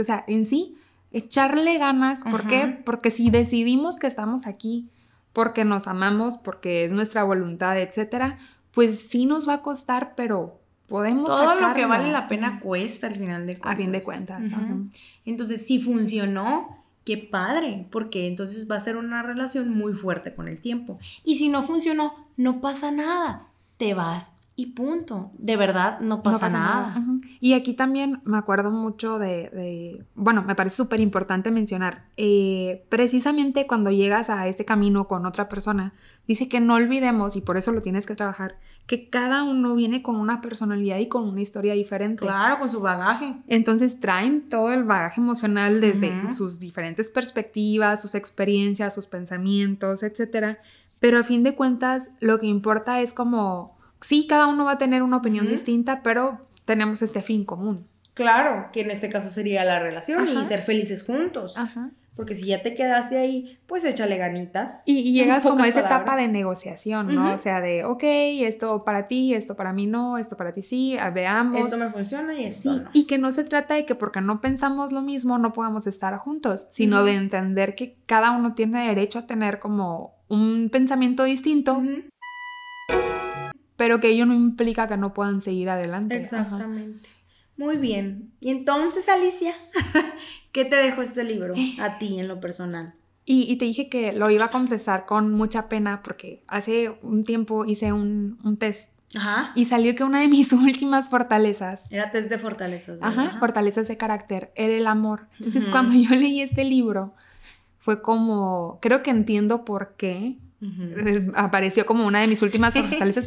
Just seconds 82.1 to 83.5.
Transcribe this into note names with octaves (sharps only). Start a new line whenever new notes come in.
B5
F#4 A#4 B4 E5 G#5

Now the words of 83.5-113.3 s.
Pero que ello no implica que no puedan seguir adelante. Ajá. Exactamente. Muy bien. Y entonces, Alicia, ¿qué te dejó este libro a ti en lo personal? Y, y te dije que lo iba a contestar con mucha pena porque hace un tiempo hice un, un test Ajá. y salió que una de mis últimas fortalezas Era test de fortalezas. Ajá, ¿verdad? fortalezas de carácter, era el amor. Entonces, Ujú. cuando yo leí este libro, fue como, creo que entiendo por qué Eh, apareció como una de mis últimas fortalezas,